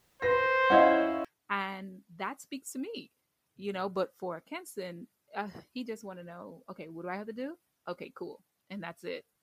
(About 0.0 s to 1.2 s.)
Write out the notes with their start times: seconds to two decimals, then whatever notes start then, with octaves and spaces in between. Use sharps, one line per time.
0.22 B4 C5 A#6
0.70 C#4 E4 C#5 D#5 F5 F#5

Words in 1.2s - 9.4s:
and that speaks to me you know. But for Kenston, uh, he just want to know, okay, what do I have to do? Okay, cool, and that's it.